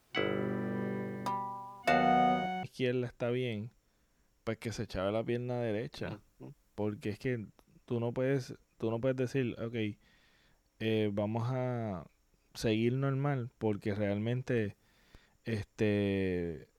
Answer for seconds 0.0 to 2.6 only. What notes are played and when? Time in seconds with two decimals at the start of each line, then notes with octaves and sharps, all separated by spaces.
0.15 G1 B2 G3 E4 F#5
1.26 G3
1.87 D#2 F#3 B3 F#4 F5 F#5 A5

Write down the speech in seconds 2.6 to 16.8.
izquierda está bien, pues que se echaba la pierna derecha. Porque es que tú no puedes, tú no puedes decir, ok, eh, vamos a seguir normal, porque realmente este